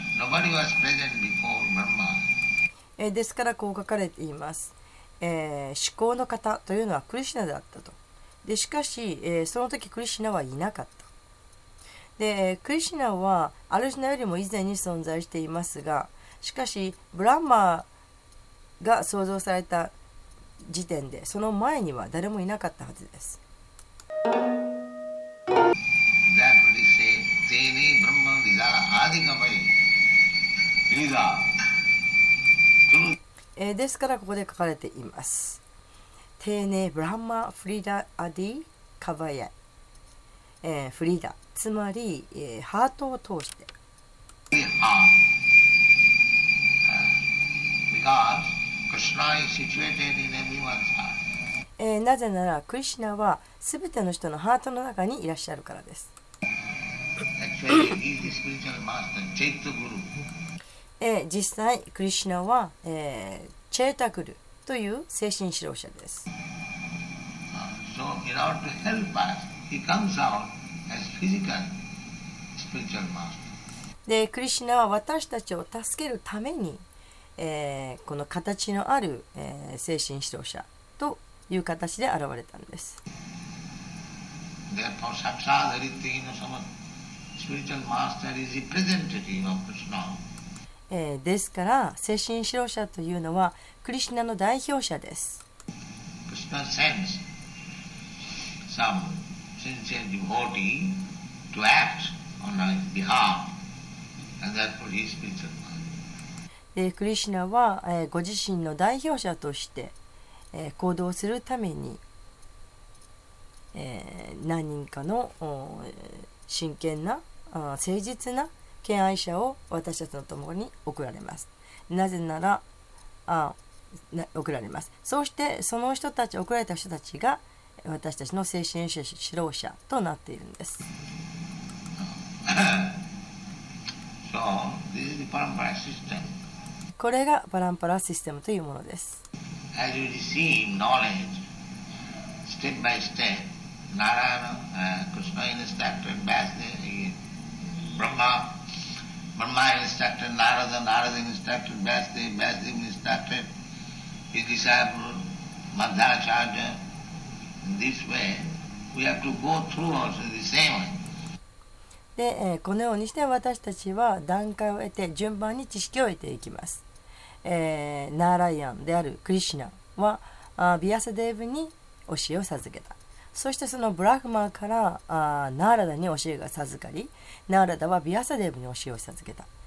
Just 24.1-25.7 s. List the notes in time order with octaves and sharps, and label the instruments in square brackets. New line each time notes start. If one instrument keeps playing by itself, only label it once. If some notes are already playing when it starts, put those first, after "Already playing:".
Already playing: [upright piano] D#5
[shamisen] A#3
B3
[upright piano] F#4
[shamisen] B4
[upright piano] F4 [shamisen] A#4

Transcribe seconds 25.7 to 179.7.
Therefore it is said, Tene Brahma Vida Adikamai. Vida. えーですからここで書かれています。丁寧ブラハマフリーダアディカバヤイ、えーフリーダつまり、えーハートを通して.えーなぜならクリシュナはすべての人のハートの中にいらっしゃるからです。え実際、クリシナは、えー、チェータクルという精神指導者です。で、クリシナは私たちを助けるために、えー、この形のある、えー、精神指導者という形で現れたんです。Therefore, Saksha Dharitrina Samat, spiritual master is representative of Krishna. えーですから精神指導者というのはクリシュナの代表者です Krishna sends some sincere devotee to act on his behalf, and therefore he is spiritual master. でクリシュナは、えーご自身の代表者として、えー行動するために、えー何人かの真剣な誠実な敬愛者を私たちのともに送られます。なぜならあな送られます。そうしてその人たち送られた人たちが私たちの精神指導者となっているんです.これがパランパラシステムというものです。As you receive knowledge, step by step, Narayana, uh, Krishna instructed Vasudev, Brahma, Brahma instructed Narada, Narada instructed Vasudev, Vasudev instructed his disciple Madhvacharya. In this way, we have to go through also the same way. で、えーこのようにして私たちは段階を得て順番に知識を得ていきます。えーナーライアンであるクリシナはあビアサデーブに教えを授けた。そしてそのブラフマーからあーナーラダに教えが授かり、ナーラダはビアサデーブに教えを授けた。